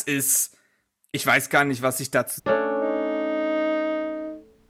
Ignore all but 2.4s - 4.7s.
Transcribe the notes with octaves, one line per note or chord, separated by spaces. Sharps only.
A3 C#4 D4
D#4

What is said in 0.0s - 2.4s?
ist, ich weiß gar nicht, was ich dazu